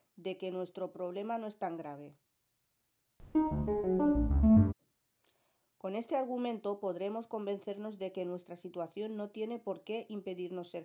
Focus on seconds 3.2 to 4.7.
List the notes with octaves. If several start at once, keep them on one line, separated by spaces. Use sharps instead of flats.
D#4
D2
G#3
F#3
D4
A1
C#2
A3
G2